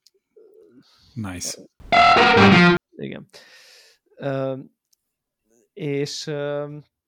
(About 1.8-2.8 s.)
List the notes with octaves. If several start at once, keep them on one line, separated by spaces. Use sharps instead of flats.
E5 F5
B3 A#4
G#2 G3
F3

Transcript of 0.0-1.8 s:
Nice.